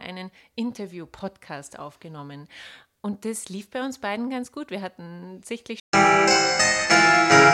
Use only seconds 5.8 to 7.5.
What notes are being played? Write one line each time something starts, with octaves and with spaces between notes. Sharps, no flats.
E3 G3
C5 F#5
D#5 A5
E3 E4 F4 B4
C#3 E3 A#4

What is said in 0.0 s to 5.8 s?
einen Interview-Podcast aufgenommen. Und das lief bei uns beiden ganz gut. Wir hatten sichtlich